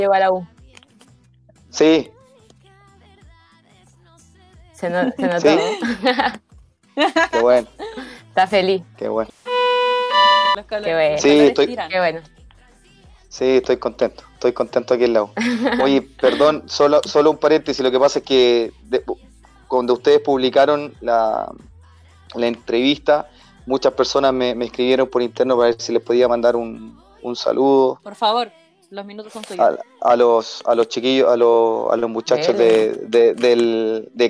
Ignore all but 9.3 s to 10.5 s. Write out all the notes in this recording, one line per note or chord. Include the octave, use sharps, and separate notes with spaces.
B4
D5 B5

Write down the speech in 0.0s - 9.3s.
a la U. Sí. Se, no, se notó. Sí. Qué bueno. Está feliz. Qué bueno.